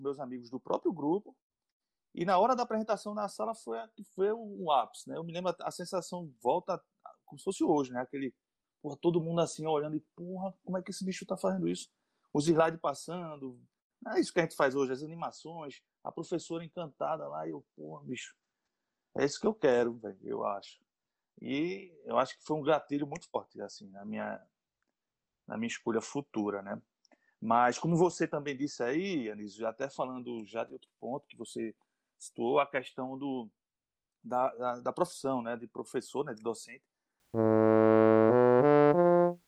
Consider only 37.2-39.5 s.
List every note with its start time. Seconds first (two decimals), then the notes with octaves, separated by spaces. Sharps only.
37.36 A2
38.31 B2
38.62 D3
38.94 F3